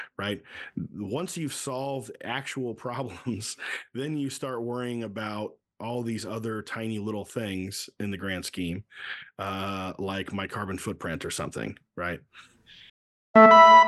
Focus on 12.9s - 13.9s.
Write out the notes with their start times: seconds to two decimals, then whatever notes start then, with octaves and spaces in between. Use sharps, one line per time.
13.35 A3 E5
13.51 B5